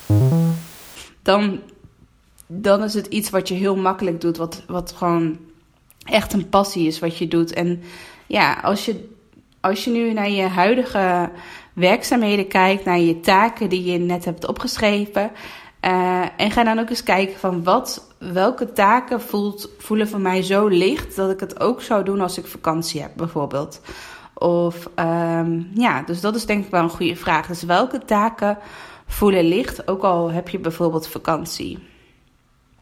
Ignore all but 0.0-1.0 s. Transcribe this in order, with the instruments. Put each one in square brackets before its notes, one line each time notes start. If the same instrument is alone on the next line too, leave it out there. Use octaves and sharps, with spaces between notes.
[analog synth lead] G#2
C3
E3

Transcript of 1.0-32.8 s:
dan, dan is het iets wat je heel makkelijk doet. Wat, wat gewoon echt een passie is wat je doet. En ja, als je, als je nu naar je huidige werkzaamheden kijkt, naar je taken die je net hebt opgeschreven. Uh, en ga dan ook eens kijken van wat, welke taken voelt, voelen voor mij zo licht dat ik het ook zou doen als ik vakantie heb, bijvoorbeeld. Of um, ja, dus dat is denk ik wel een goede vraag. Dus welke taken voelen licht, ook al heb je bijvoorbeeld vakantie?